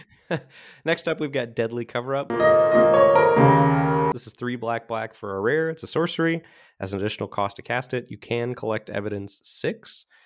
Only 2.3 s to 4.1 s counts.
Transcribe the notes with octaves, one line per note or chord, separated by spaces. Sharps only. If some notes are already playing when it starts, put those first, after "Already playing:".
Already playing: A#2 A#3
D#5
A#2 A#3 D#5
C#5
A#4
D#2 C#3 A#3